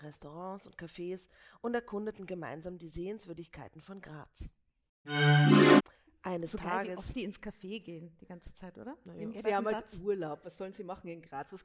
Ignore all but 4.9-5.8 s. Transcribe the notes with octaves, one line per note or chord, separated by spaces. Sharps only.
D3 F#5 G6
G#3 C4 D4 F4 F#4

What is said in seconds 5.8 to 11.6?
Eines So geil, wie Tages. oft die ins Café gehen, die ganze Zeit, oder? Im Die zweiten haben halt Satz. Urlaub. Was sollen sie machen in Graz? Was